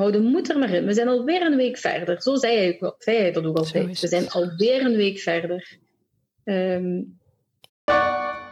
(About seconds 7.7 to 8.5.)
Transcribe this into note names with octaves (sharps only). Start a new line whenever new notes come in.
D5 F#5 C#6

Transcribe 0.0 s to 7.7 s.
Hou de moed er maar in. We zijn alweer een week verder. Zo zei hij, ook, zei hij dat ook altijd. We zijn alweer een week verder. Um,